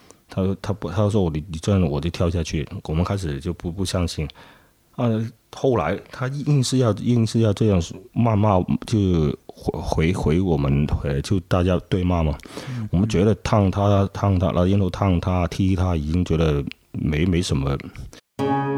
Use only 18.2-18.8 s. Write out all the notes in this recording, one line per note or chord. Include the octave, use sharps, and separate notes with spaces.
C#3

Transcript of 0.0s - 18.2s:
他说：“他不，他说我你你这样我就跳下去。”我们开始就不不相信。啊，后来他硬是要硬是要这样谩骂，就回回我们，呃，就大家对骂嘛。我们觉得烫他烫他，拿烟头烫他踢他，已经觉得没没什么，